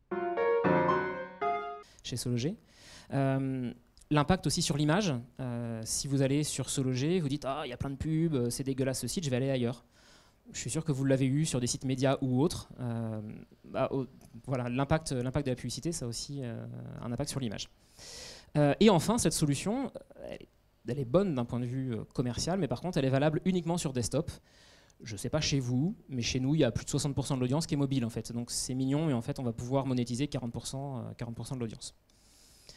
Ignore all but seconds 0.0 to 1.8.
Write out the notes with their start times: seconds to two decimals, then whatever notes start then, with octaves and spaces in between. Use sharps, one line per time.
0.11 F#3 F4
0.37 A#4 C#5
0.64 F2 D3 F#3 C5
0.88 F#3 C6
1.41 G#4 F5